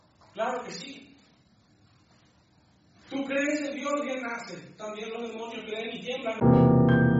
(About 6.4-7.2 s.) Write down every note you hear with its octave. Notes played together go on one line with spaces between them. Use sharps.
E1 E2 C3 F3 A#3
G6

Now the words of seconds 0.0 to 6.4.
Claro que sí. Tú crees en Dios bien nace. También los demonios creen y tiemblan.